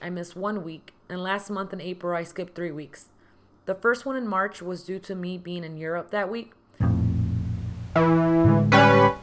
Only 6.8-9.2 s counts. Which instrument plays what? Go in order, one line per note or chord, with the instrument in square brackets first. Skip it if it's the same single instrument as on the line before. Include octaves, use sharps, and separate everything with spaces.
[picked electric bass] A#1 F2 A2
[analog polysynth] E3
[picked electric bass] A2 D3 G#3
[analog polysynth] G3 C#4 B4